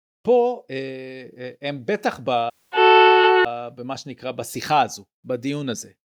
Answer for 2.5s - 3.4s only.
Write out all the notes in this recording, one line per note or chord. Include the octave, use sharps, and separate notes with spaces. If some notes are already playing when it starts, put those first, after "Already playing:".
F#4 A4